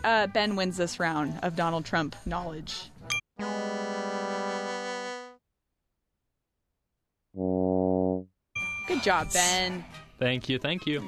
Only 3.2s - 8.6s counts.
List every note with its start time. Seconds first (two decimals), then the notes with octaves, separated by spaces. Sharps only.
3.39 G3 G#3 B3
7.37 F#2